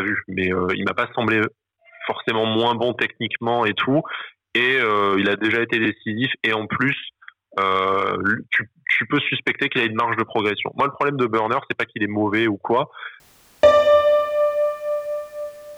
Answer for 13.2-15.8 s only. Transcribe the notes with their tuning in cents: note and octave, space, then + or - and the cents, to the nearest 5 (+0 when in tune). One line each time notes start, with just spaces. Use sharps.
D5 +10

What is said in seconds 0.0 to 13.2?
vu. Mais euh, il m'a pas semblé forcément moins bon techniquement et tout. Et euh, il a déjà été décisif. Et en plus, euh, tu, tu, peux suspecter qu'il a une marge de progression. Moi, le problème de Burner, c'est pas qu'il est mauvais ou quoi.